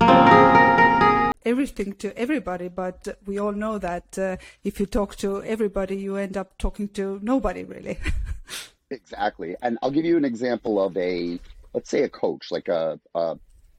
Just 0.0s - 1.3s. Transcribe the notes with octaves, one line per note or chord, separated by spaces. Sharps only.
A#3
C#3 F3 C4
G#4 A#4
A#4
A#4
G#4